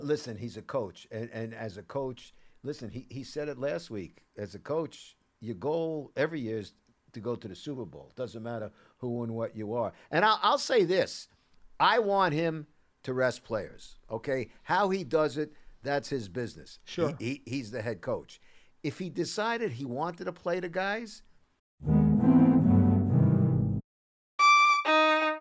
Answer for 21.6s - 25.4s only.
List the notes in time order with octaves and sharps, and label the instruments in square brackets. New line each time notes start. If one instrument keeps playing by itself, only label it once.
[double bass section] D#2 D#3 G#3 B3
G#1 E3 A3 B3 C4
G2 C#3 F#3 A3 B3
G#2 C3 D#3 E3 G3
G#1
[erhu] D6
D#4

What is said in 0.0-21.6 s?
Listen, he's a coach, and, and as a coach, listen, he, he said it last week. As a coach, your goal every year is to go to the Super Bowl. Doesn't matter who and what you are. And I'll, I'll say this: I want him to rest players. Okay, how he does it, that's his business. Sure. he, he, he's the head coach. If he decided he wanted to play the guys,